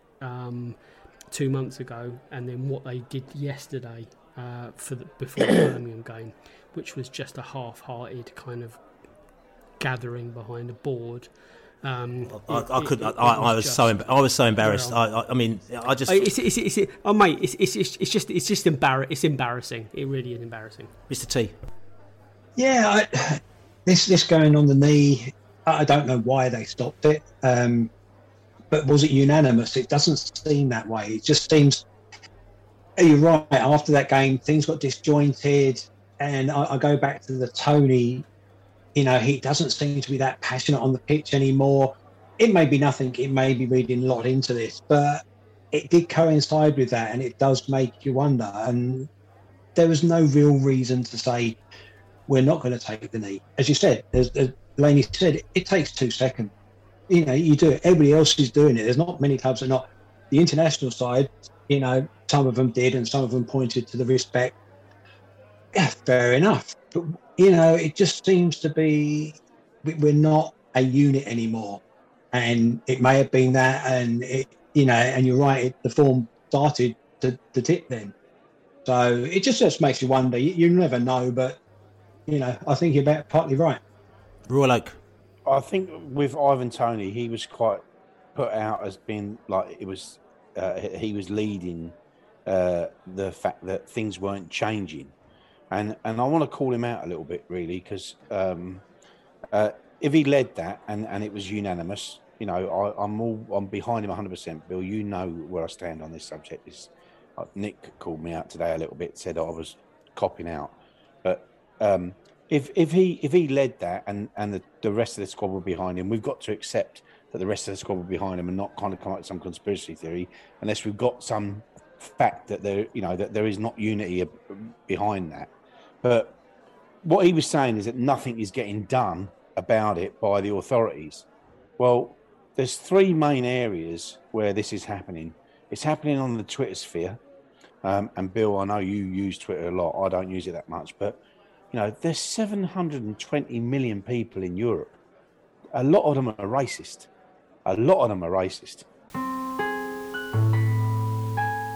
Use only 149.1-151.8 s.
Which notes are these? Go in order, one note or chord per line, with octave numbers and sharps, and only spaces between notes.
C4
G#4
F#6
A2
B5
G#5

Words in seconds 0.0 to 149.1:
um, two months ago, and then what they did yesterday uh, for the, before the Birmingham game, which was just a half-hearted kind of gathering behind a board. Um, I, I, I, could. It, it, I, I, was so. I was so embarrassed. Well, I, mean, I just. It's, it's, it's, it's, oh mate, it's, it's, it's just it's just embarrassing. It's embarrassing. It really is embarrassing. Mr. T. Yeah, this this going on the knee. I don't know why they stopped it. Um, but was it unanimous? It doesn't seem that way. It just seems. You're right. After that game, things got disjointed, and I, I go back to the Toney. You know, he doesn't seem to be that passionate on the pitch anymore. It may be nothing. It may be reading a lot into this, but it did coincide with that, and it does make you wonder. And there was no real reason to say we're not going to take the knee. As you said, as, as Laney said, it takes two seconds you know, you do it. Everybody else is doing it. There's not many clubs that are not. The international side, you know, some of them did, and some of them pointed to the respect. Yeah, fair enough. But you know, it just seems to be we're not a unit anymore, and it may have been that, and it, you know, and you're right. It, the form started to, to tip then, so it just just makes you wonder. You, you never know, but you know, I think you're partly right. Roy Oak. I think with Ivan Toney, he was quite put out as being like it was. Uh, he was leading uh, the fact that things weren't changing, and and I want to call him out a little bit really because um, uh, if he led that and and it was unanimous, you know, I, am all I'm behind him 100. percent Bill, you know where I stand on this subject. Is uh, Nick called me out today a little bit, said I was copping out, but. Um, if if he if he led that and and the, the rest of the squad were behind him, we've got to accept that the rest of the squad were behind him and not kind of come up with some conspiracy theory unless we've got some fact that there you know that there is not unity behind that. But what he was saying is that nothing is getting done about it by the authorities. Well, there's three main areas where this is happening. It's happening on the Twitter sphere. Um, and Bill, I know you use Twitter a lot. I don't use it that much, but you know, there's 720 million people in Europe. A lot of them are racist. A lot of them are racist.